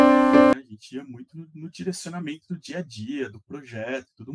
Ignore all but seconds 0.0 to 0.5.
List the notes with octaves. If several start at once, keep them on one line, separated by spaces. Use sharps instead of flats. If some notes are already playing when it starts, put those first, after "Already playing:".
Already playing: C4 D4
C4 D4